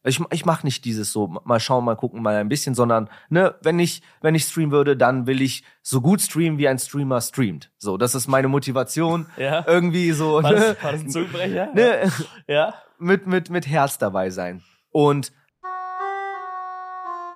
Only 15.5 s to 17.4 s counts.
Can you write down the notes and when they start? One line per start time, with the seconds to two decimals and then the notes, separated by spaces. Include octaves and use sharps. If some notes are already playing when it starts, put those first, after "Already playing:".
15.64 F#4
15.99 G4
16.33 F#4
17.05 F4